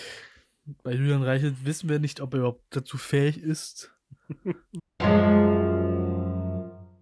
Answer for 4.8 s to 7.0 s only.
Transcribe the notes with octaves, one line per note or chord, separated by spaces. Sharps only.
F#2 F3 G#3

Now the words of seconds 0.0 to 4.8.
Bei Julian Reichelt wissen wir nicht, ob er überhaupt dazu fähig ist,